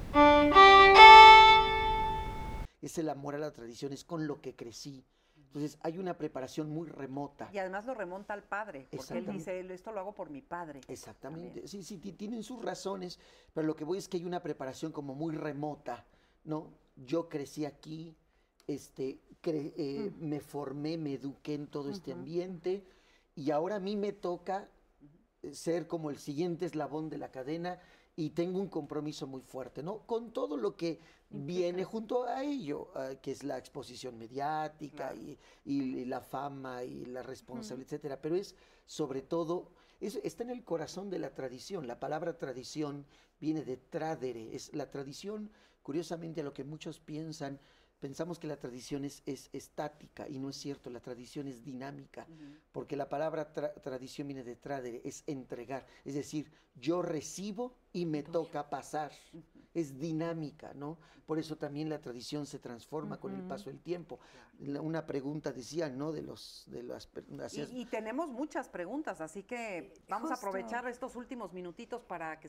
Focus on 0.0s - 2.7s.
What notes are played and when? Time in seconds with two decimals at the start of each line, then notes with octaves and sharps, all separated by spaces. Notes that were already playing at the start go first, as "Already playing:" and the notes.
0.14 D4
0.54 G4
0.94 A4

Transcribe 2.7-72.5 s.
es el amor a la tradición, es con lo que crecí. Entonces hay una preparación muy remota. Y además lo remonta al padre, porque él dice, esto lo hago por mi padre. Exactamente, sí, sí, ti- tienen sus razones, pero lo que voy es que hay una preparación como muy remota, ¿no? Yo crecí aquí, este, cre- eh, me formé, me eduqué en todo este ambiente y ahora a mí me toca eh, ser como el siguiente eslabón de la cadena y tengo un compromiso muy fuerte, ¿no? Con todo lo que viene junto a ello, ah, que es la exposición mediática y, y la fama y la responsabilidad, etcétera. Pero es sobre todo, es- está en el corazón de la tradición. La palabra tradición viene de tradere, es la tradición, curiosamente a lo que muchos piensan, pensamos que la tradición es, es estática y no es cierto, la tradición es dinámica, porque la palabra tra- tradición viene de tradere, es entregar, es decir, yo recibo y me toca pasar, es dinámica, ¿no? Por eso también la tradición se transforma con el paso del tiempo. La- Una pregunta decía, ¿no? De los, de las, Y, y tenemos muchas preguntas, así que vamos a aprovechar estos últimos minutitos para que